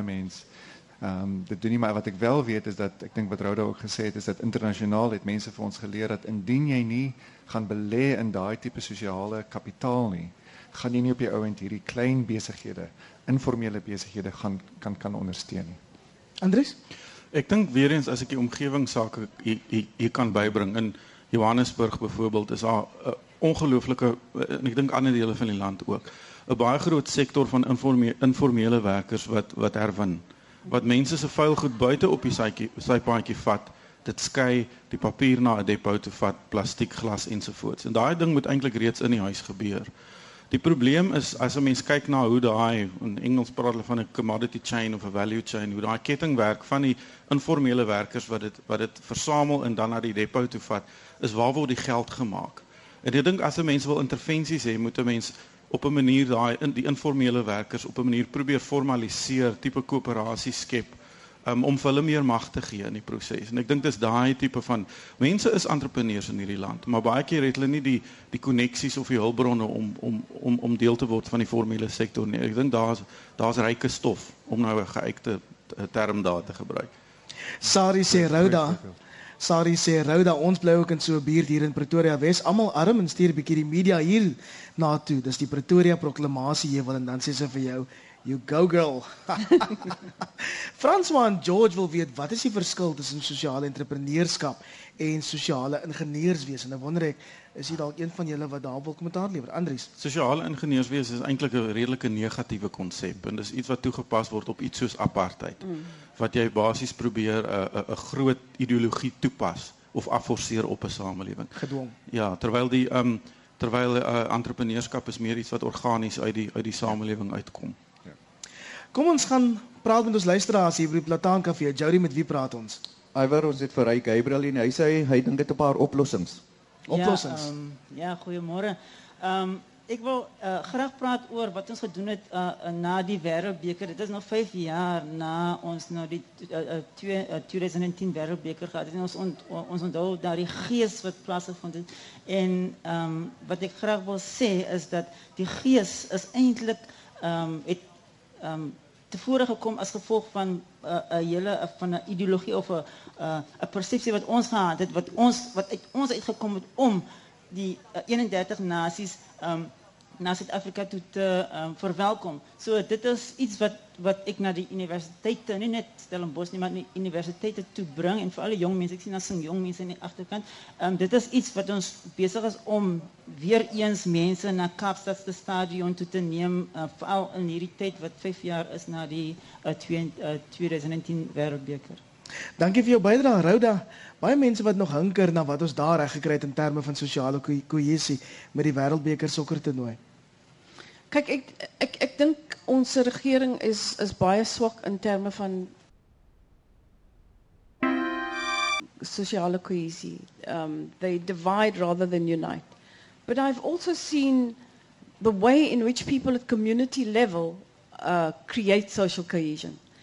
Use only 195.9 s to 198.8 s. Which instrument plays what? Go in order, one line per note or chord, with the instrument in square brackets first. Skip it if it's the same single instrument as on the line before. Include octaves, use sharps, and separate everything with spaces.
[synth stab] C4 E4 [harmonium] F4 D#5 G5
[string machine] D6